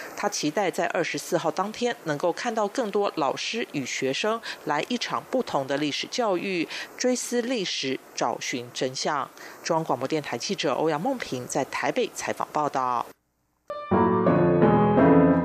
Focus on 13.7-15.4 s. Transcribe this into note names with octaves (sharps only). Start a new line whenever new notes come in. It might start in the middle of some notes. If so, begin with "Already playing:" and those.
Already playing: D5
A2 F#3 A#3
F2 D3 F3 C#5
E2 B2 G#3
F2 C#3 E3 A3 C4 C5